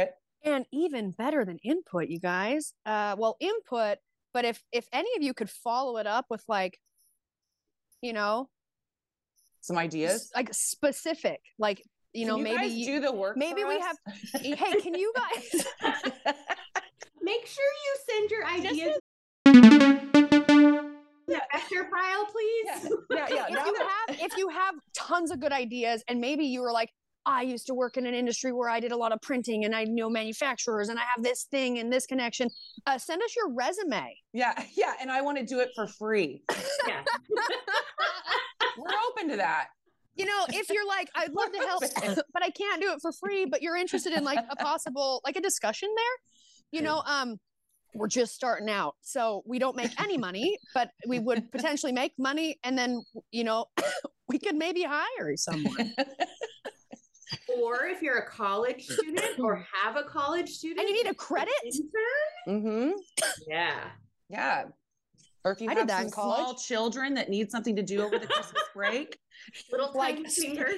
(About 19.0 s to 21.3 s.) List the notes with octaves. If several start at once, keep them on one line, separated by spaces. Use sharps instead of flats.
C#4
B3
A3
D4
C#4
D4
D4
D4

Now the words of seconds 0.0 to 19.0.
it. And even better than input, you guys. Uh, well, input, but if if any of you could follow it up with like, you know, Some ideas. like specific, like you know, Can maybe guys you, do the work. maybe we us? hey, can you guys? Make sure you send your ideas do in